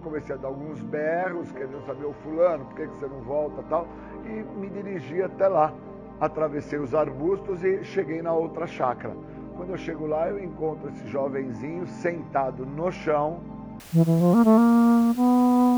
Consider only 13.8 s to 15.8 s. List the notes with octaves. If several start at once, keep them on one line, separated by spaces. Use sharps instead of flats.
E3
E3
F3
A#3
A3
A#3
B3